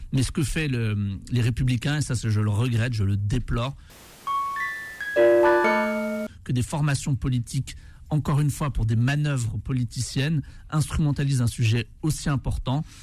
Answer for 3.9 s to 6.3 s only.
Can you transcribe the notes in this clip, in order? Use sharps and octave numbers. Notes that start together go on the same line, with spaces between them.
C#6
A6 B6
G#6
D#4 F4 A#4 D5
A5 B5 D6 F#6 G#6 A6
A3 A4 D#5 F6 C#7